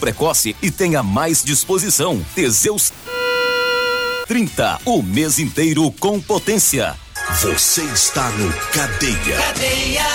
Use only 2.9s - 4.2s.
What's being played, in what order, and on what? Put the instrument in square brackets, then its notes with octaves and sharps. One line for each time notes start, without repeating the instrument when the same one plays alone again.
[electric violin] B4 F6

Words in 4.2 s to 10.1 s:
30. O mês inteiro com potência. Você está no Cadeia. Cadeia.